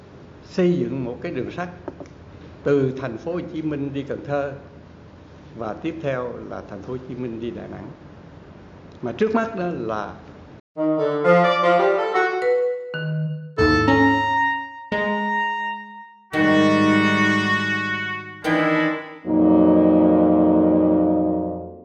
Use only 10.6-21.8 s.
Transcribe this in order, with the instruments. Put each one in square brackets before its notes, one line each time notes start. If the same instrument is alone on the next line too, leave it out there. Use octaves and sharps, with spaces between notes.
[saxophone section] D#3
D3
F3
D5
F3
G3
A4
F#4
[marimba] B4
D#3
[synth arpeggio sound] D#2 G#2 E4 [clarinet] A4
[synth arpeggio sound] C#4 [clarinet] A#5
[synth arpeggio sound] G#3 [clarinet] A#5
[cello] G#2 G3 [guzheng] D#3 [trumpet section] F#4
[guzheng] D#3 E3 G5 [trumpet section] G#3 E4 B5 [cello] D4
[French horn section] F2 A#2 F#3 A#3 D#4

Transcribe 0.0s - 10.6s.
xây dựng một cái đường sắt từ thành phố Hồ Chí Minh đi Cần Thơ và tiếp theo là thành phố Hồ Chí Minh đi Đà Nẵng. Mà trước mắt đó là